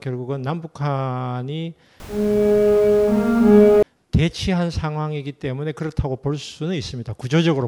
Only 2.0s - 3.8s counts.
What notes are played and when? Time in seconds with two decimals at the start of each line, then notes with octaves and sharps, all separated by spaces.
2.11 G#3
3.11 A#3
3.44 G#3